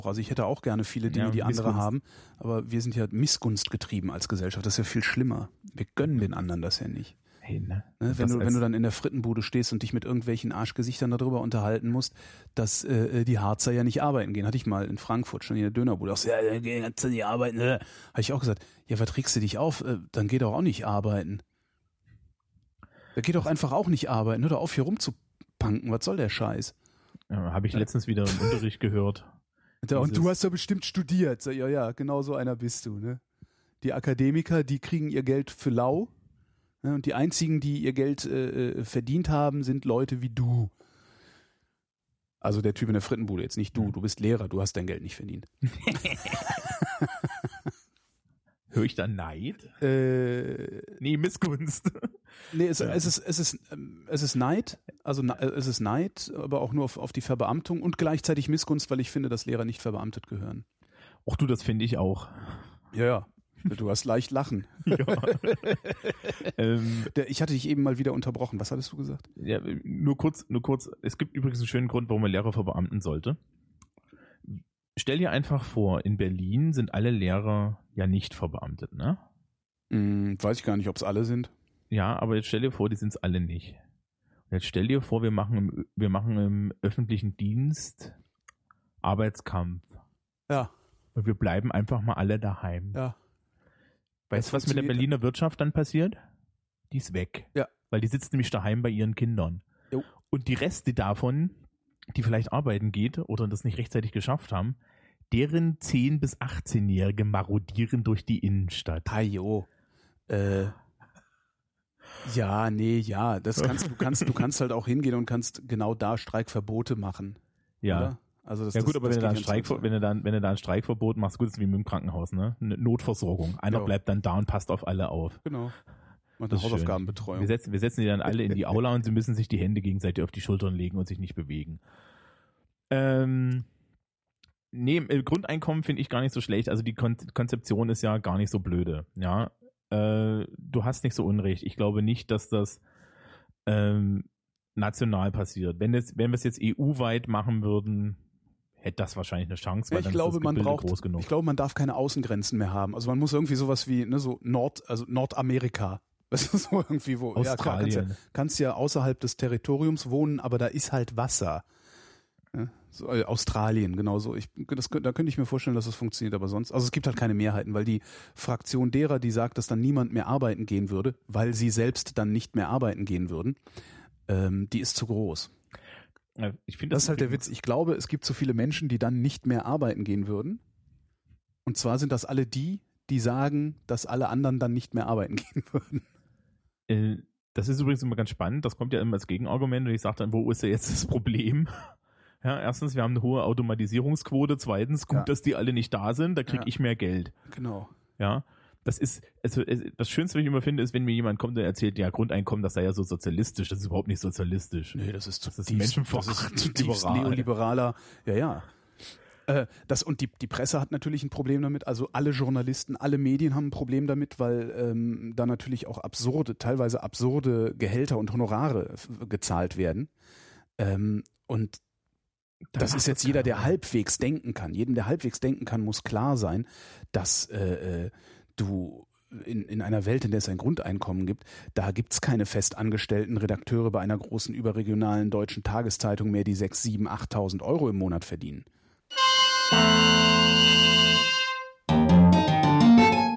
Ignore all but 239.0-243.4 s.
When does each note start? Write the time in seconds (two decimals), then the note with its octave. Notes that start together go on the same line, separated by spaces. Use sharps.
239.17 C5 C6 F#6
239.72 E2 A3 C5 F7
241.89 D#2
242.09 F2
242.32 D#4
242.48 D#3
242.63 D3
242.80 A#3
242.98 A4
243.12 G#5